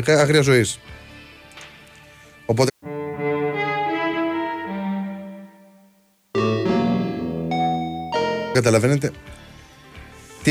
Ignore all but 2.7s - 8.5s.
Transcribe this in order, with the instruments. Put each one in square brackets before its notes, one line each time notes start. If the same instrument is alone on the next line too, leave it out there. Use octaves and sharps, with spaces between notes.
[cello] D3
D3
G#4
E4
A#4
G3
[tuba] A2 [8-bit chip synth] F#4 G4
[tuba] E1 [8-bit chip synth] F#3 A#3
[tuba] E2
[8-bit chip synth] F#5
[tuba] F1 [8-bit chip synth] A#4 D#5 A#5